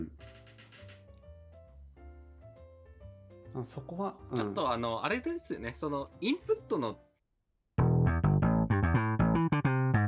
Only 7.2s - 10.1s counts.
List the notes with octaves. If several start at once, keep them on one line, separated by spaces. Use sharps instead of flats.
E1
E2
G1
A1
G2
E2
A2
A1
E3
D3
C3
G#2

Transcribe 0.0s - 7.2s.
うんあそこは、うんちょっとあの、あれですよね。その、インプットの